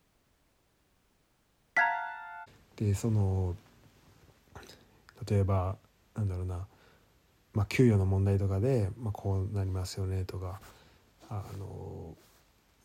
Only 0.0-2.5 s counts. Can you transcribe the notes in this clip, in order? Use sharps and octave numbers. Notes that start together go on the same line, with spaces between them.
F5 F#5 A5 A#5 G#6 B6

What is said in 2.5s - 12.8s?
でその例えばなんだろうな、まあ、給与の問題とかで、まあ、こうなりますよねとか。あの